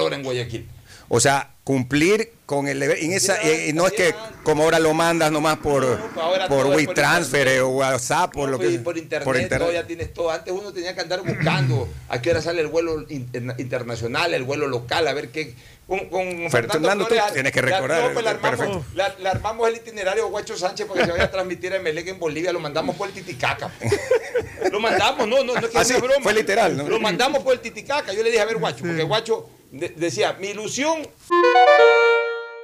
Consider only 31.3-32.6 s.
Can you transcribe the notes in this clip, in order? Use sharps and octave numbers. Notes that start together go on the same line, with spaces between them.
F4
B4
F#5
D5
A#4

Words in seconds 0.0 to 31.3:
hora en Guayaquil. O sea, cumplir con el deber- en esa, eh, y no es que como ahora lo mandas nomás por, ahora por por WeTransfer eh, o WhatsApp o lo que por internet, por internet. todo, ya tienes todo. Antes uno tenía que andar buscando a qué hora sale el vuelo in- internacional, el vuelo local, a ver qué. Con, con Fernando, tú Flores, tienes que recordar, no, pues, armamos, le- le armamos el itinerario a Guacho Sánchez para que se vaya a transmitir a Emelec en Bolivia, lo mandamos por el Titicaca. lo mandamos, no, no, no es que Ah, broma. fue literal, ¿no? Lo mandamos por el Titicaca. Yo le dije, a ver, Guacho, porque Guacho de- decía, mi ilusión